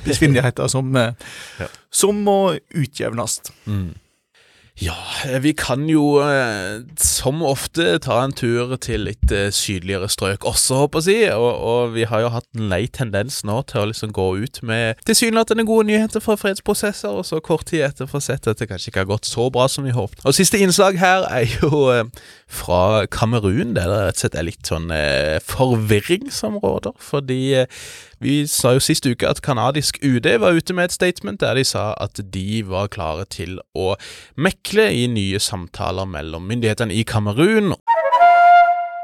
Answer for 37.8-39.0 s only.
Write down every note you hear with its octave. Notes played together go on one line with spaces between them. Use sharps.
A#5
E5
C#5
B5
F5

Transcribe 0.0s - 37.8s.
spissfindigheter som, eh, ja. som må utjevnes. Mm. Ja, vi kan jo eh, som ofte ta en tur til litt eh, sydligere strøk også, håper jeg og, og, vi har jo hatt en lei tendens nå til å liksom gå ut med tilsynelatende gode nyheter fra fredsprosesser, og så kort tid etter få sett at det kanskje ikke har gått så bra som vi håpet. Og siste innslag her er jo eh, fra Kamerun, der det rett og slett er litt sånn forvirringsområder, fordi vi sa jo sist uke at kanadisk UD var ute med et statement der de sa at de var klare til å mekle i nye samtaler mellom myndighetene i Kamerun